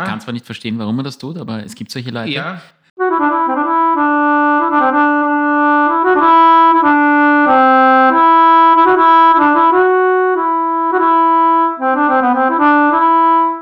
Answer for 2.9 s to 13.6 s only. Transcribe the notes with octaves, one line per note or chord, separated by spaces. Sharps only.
F#4
E4
D4
E4
C4
D4
E4
D4
E4
D4
C4
D4
D4
E4
F#4
D4
E4
E4
D4
C4
E4
E4
F#4
E4
E4
D4
E4
F#4
E4
F#4
E4
C4
D4
C4
B3
C4
E4
D4
E4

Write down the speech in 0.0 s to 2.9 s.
kann zwar nicht verstehen, warum man das tut, aber es gibt solche Leute. Ja,